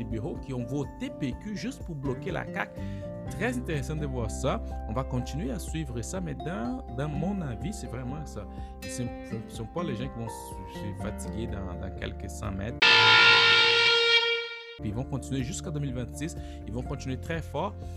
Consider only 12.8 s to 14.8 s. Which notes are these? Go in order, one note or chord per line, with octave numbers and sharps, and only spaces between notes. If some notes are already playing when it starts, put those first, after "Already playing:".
A#4 A5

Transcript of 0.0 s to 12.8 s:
libéraux qui ont voté PQ juste pour bloquer la CAQ très intéressant de voir ça. On va continuer à suivre ça, mais dans, mon avis, c'est vraiment ça. Ce ne sont pas les gens qui vont se fatiguer dans, dans quelques 100 mètres,